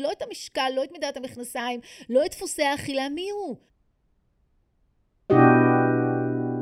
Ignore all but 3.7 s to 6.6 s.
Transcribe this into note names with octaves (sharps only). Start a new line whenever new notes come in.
B2 D4 E4 F#4 G4 D#5